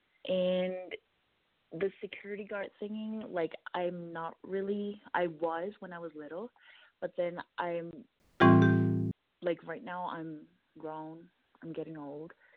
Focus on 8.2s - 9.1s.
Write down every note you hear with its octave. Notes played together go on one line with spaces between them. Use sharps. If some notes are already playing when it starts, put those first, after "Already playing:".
A2 E3 G3 C4 F4 G4
G4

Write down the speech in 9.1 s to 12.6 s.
like right now I'm grown, I'm getting old,